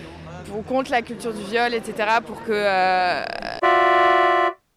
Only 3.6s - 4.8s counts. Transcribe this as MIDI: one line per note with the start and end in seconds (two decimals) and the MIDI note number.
3.63 4.48 65
3.63 4.48 66
3.63 4.48 74
3.63 4.48 76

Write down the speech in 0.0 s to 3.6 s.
contre la culture du viol, etc. pour que